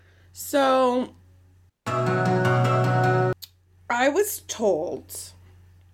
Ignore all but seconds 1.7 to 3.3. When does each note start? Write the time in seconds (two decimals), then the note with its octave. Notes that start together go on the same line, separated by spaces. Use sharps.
1.86 B2 E5
2.06 F#3
2.25 F#3
2.45 B2
2.64 B2 E5
2.84 F#3
3.04 F#3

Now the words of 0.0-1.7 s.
So,